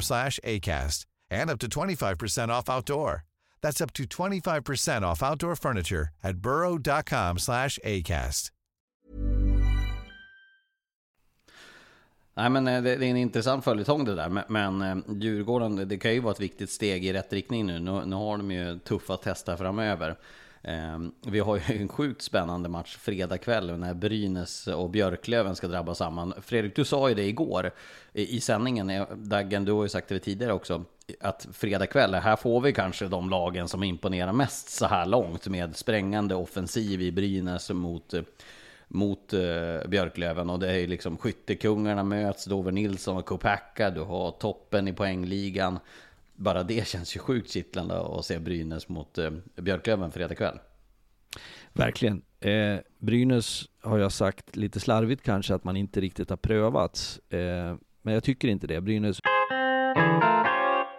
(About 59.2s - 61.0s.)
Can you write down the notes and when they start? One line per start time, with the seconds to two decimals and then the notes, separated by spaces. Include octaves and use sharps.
59.26 G#4 C5
59.50 C4
59.96 D3 E3 G#4
60.21 A3 F4 A#4
60.44 C#4 F4 G4 C5 C#5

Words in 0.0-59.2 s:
slash ACAST and up to 25% off outdoor. That's up to 25% off outdoor furniture at burrow.com slash ACAST. Nej, men eh, det, det är en intressant följetong det där. Men, men eh, Djurgården, det kan ju vara ett viktigt steg i rätt riktning nu. Nu, nu har de ju tuffa tester framöver. Ehm, vi har ju en sjukt spännande match fredag kväll när Brynäs och Björklöven ska drabba samman. Fredrik, du sa ju det igår i sändningen, eh, Daggen, du har ju sagt det tidigare också, att fredag kväll, här får vi kanske de lagen som imponerar mest så här långt med sprängande offensiv i Brynäs mot eh, mot eh, Björklöven och det är ju liksom skyttekungarna möts, Dover Nilsson och Kopacka, du har toppen i poängligan bara det känns ju sjukt kittlande att se Brynäs mot eh, Björklöven fredag kväll. Verkligen. Eh, Brynäs har jag sagt lite slarvigt kanske att man inte riktigt har prövat. Eh, men jag tycker inte det. Brynäs